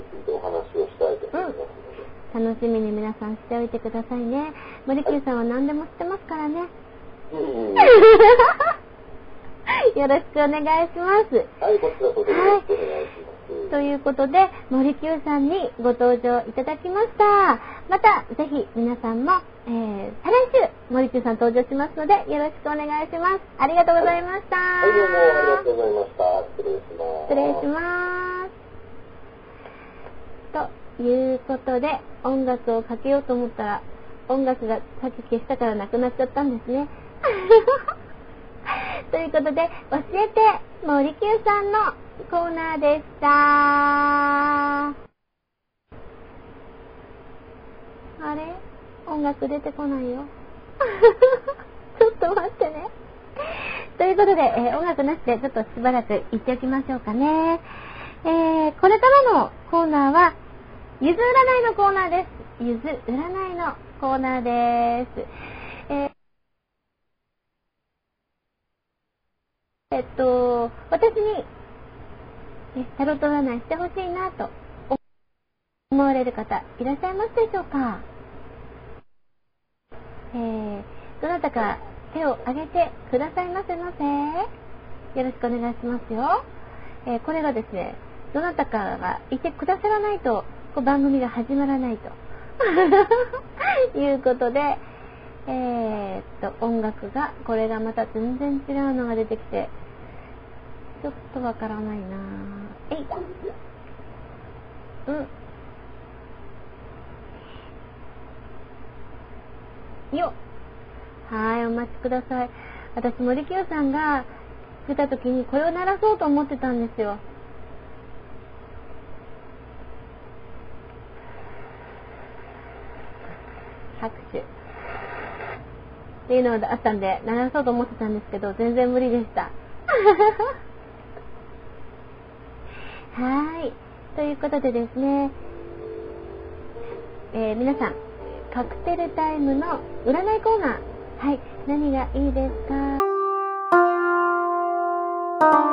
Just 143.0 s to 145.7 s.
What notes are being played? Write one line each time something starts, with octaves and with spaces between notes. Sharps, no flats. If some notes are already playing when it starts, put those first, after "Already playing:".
Already playing: G4
F4
D#4
D4